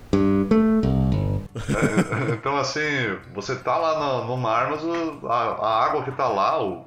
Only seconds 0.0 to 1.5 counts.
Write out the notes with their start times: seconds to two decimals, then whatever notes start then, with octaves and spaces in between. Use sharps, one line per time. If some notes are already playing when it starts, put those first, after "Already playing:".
0.13 G2
0.51 A3
0.83 C2
1.12 G1